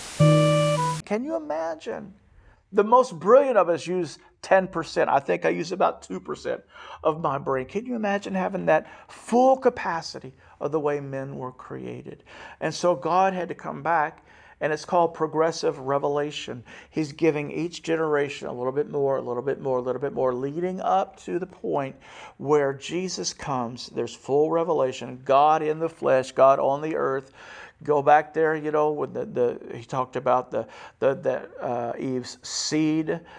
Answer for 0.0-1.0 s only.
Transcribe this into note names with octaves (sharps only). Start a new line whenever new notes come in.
D#3 D5
B4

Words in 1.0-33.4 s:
Can you imagine? The most brilliant of us use 10%. I think I use about 2% of my brain. Can you imagine having that full capacity of the way men were created? And so God had to come back and it's called progressive revelation. He's giving each generation a little bit more, a little bit more, a little bit more, leading up to the point where Jesus comes. There's full revelation, God in the flesh, God on the earth. Go back there, you know, when the, the he talked about the the, the uh, Eve's seed,